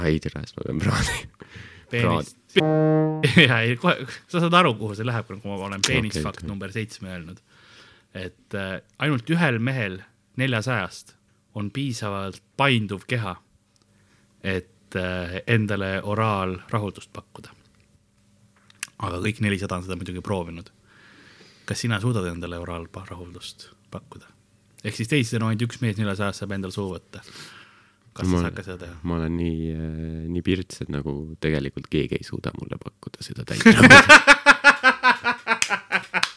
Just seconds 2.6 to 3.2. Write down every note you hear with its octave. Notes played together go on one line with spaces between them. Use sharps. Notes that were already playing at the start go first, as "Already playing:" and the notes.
Already playing: D#3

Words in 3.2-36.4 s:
ja ei kohe, sa saad aru, kuhu see läheb, kui ma olen peenisfakt Okei. number seitsme öelnud. et äh, ainult ühel mehel neljasajast on piisavalt painduv keha, et äh, endale oraalrahuldust pakkuda. aga kõik nelisada on seda muidugi proovinud. kas sina suudad endale oraalrahuldust pakkuda? ehk siis teisisõnu ainult üks mees neljasajast saab endale suu võtta. kas Ma- sa saad ka seda teha? ma olen nii, nii pirts, et nagu tegelikult keegi ei suuda mulle pakkuda seda täit.